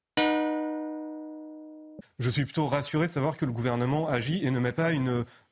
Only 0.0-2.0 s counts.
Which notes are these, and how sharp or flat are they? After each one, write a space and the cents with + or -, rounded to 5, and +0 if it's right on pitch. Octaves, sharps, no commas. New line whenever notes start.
D#4 -15 B4 -35 F#5 -20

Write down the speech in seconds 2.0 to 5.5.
je suis plutôt rassuré de savoir que le gouvernement agit et ne met pas